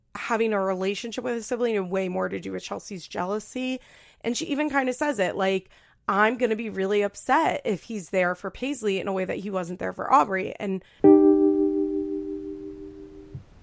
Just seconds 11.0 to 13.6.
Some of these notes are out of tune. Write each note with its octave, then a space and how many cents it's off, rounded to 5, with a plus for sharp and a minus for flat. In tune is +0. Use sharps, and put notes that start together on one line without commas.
D#4 -30 G4 +0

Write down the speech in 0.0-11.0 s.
having a relationship with a sibling and way more to do with Chelsea's jealousy. And she even kind of says it like, I'm going to be really upset if he's there for Paisley in a way that he wasn't there for Aubrey. And